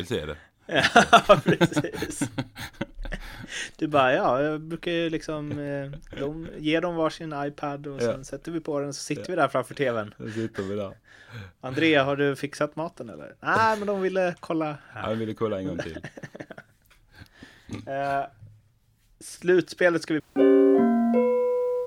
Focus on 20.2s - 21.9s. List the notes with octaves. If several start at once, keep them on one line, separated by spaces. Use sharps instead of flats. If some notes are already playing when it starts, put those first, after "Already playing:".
C#4 G4 C5 D#5
A#3 F5
B4